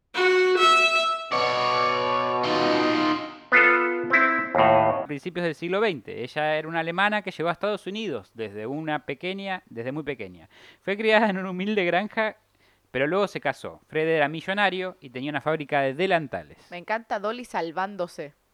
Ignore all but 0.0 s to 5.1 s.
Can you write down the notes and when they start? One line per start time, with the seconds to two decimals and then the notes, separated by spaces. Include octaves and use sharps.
0.15 F#4
0.58 E5
1.32 B2 C#5 D5
2.44 D#4 F4
3.52 B3 F4 A4
4.10 C4 E4
4.55 D#2 A2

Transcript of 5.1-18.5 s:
principios del siglo XX. Ella era una alemana que llegó a Estados Unidos desde una pequeña, desde muy pequeña. Fue criada en una humilde granja, pero luego se casó. Fred era millonario y tenía una fábrica de delantales. Me encanta Dolly salvándose.